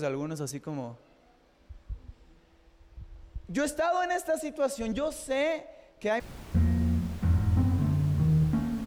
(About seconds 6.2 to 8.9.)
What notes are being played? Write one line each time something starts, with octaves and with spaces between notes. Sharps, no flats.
E2 F3 A3 A#3
F1 E2 G#2
F#2 B3 C4
F#2 D3 A3
D#1 D#3
A3 A#3 C#4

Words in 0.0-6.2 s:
de algunos así como, yo he estado en esta situación, yo sé que hay